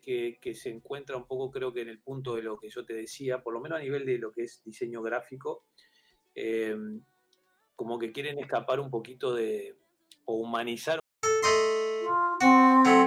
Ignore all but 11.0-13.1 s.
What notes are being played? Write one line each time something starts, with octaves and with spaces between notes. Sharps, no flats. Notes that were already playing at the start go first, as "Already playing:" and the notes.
A4
A3 D#5 C6
F4
C4 F#4
F#3 A3